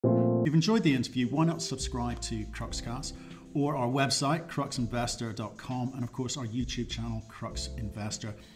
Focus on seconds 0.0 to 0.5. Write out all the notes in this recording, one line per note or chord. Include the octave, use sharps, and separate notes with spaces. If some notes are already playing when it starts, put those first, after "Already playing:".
A#2 F3 A3 C4 F4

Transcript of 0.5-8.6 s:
you've enjoyed the interview, why not subscribe to Cruxcast or our website, cruxinvestor.com, and of course our YouTube channel, Crux Investor.